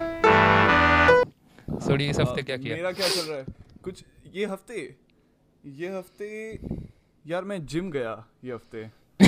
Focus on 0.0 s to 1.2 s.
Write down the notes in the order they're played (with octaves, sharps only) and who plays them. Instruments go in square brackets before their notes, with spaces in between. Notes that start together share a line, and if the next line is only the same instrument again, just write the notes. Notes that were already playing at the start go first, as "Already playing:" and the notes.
Already playing: [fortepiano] E4
[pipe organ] G2 E3 A3 [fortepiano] A4
[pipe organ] E2 E3 B3 D4
[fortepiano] B4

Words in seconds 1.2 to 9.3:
थोड़ी इस हफ़्ते क्या किया? मेरा क्या चल रहा है? कुछ ये हफ़्ते ये हफ़्ते यार मैं जिम गया ये हफ़्ते।